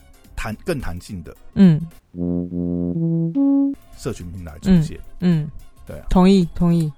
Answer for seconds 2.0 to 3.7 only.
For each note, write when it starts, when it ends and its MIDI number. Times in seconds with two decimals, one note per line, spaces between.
2.16 2.42 41
2.51 2.92 41
2.95 3.27 52
3.35 3.71 61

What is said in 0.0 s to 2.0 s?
弹更弹性的嗯